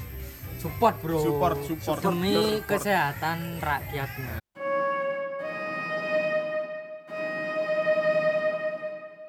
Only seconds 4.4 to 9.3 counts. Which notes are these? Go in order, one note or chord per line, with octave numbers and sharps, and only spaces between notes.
C#5
D#5
D#5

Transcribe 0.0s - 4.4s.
Support, Bro. Support, support. Demi kesehatan rakyatnya.